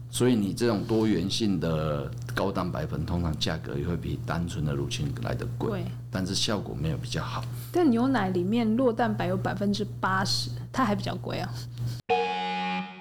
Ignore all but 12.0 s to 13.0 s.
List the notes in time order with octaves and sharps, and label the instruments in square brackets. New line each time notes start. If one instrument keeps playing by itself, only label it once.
[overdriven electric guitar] F#3 G#5 [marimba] A#4 F#5